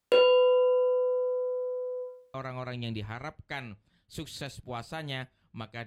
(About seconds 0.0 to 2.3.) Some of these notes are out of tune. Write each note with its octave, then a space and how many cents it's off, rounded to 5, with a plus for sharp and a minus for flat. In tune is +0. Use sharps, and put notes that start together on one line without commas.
B4 +25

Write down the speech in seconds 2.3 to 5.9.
orang-orang yang diharapkan sukses puasanya maka